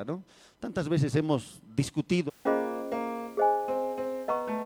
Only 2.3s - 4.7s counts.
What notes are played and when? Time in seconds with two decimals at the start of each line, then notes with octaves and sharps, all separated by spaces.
2.45 A#3 C#4 F4 G#4 C5 D#5
2.92 A#3
3.37 G#4 C5 D#5 G#5
3.68 C4
3.98 C4
4.28 B3 B4 D#5 F#5 A#5 C#6
4.47 A3